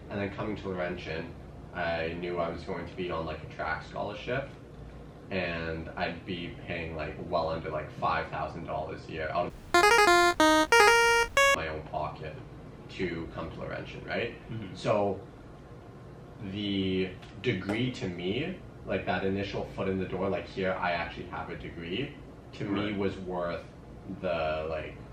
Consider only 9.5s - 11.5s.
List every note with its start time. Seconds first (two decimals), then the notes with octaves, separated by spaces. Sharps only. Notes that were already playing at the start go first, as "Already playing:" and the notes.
9.74 F4
9.83 G#4
9.91 A#4
9.99 G#4
10.07 F4
10.40 D#4
10.72 A#4
10.80 G#4
10.88 A#4
11.37 C#5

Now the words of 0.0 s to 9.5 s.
And then coming to Laurentian, I knew I was going to be on like a track scholarship, and I'd be paying like well under like five thousand dollars a year out of